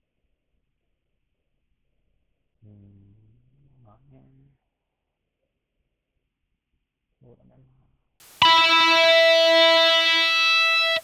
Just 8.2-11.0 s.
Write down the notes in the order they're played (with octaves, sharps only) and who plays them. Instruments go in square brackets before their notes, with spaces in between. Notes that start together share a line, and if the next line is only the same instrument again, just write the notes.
[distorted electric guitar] E5 B5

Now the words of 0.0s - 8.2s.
うん、まあね、そうだね、ま